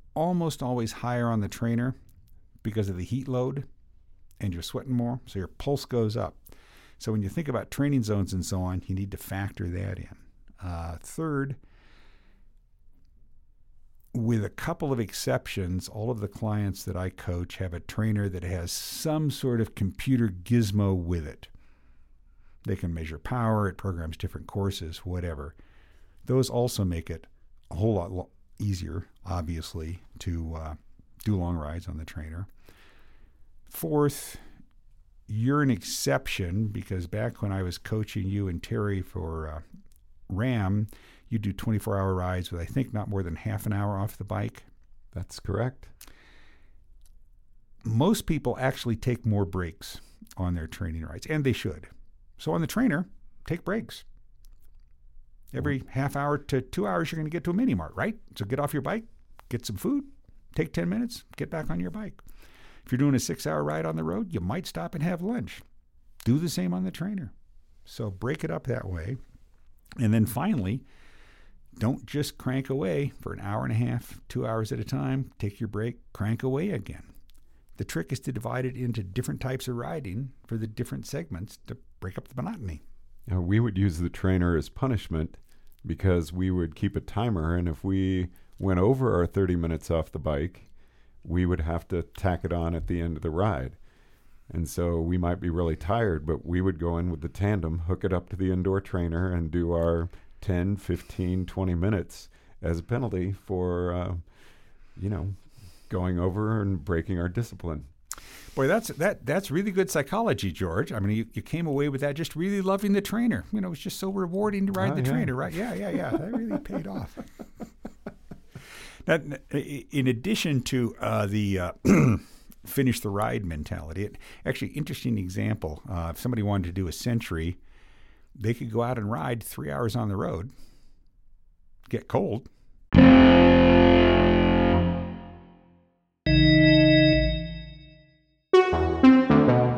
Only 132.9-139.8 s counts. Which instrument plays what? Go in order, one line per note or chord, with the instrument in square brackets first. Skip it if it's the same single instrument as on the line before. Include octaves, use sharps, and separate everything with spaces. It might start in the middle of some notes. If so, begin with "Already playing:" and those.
[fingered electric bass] F1 C4
[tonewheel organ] A1 C#3 E3 D#4 D#5
[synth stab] F#4
E2
C4
D2
B2